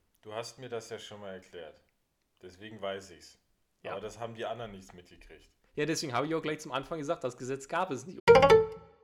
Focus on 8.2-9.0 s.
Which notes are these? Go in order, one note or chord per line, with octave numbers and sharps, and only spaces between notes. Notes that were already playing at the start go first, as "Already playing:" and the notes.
A#4
C4
C#4
A4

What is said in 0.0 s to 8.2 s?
Du hast mir das ja schon mal erklärt. Deswegen weiß ich's. Ja. Aber das haben die anderen nicht mitgekriegt. Ja, deswegen habe ich auch gleich zum Anfang gesagt, das Gesetz gab es nicht.